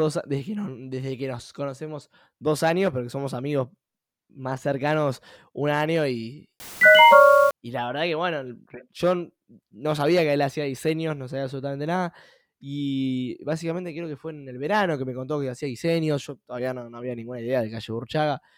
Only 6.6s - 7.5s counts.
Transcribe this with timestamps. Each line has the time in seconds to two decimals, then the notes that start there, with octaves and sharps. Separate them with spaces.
6.81 D#5 F#6 B6
6.95 A#5 C7 F#7
7.11 C#5 D5 C#6 F6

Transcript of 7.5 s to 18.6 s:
y la verdad que, bueno, yo no sabía que él hacía diseños, no sabía absolutamente nada. Y básicamente creo que fue en el verano que me contó que hacía diseños. Yo todavía no, había ninguna idea de Calle Burchaga,